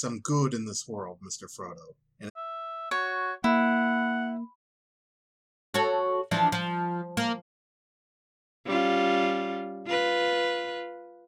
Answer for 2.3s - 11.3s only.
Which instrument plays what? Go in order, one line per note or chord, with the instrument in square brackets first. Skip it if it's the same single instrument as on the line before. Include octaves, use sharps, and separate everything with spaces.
[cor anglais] E5
[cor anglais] F#4 [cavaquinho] C#5
[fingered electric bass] A#3 [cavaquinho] E4 [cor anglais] F#5
[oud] F#4 A4 C#5
E3 F3 D4
F3
A#3
[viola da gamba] G3 C#4 F4
F4 B4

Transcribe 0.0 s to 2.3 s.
some good in this world, Mr. Frodo, and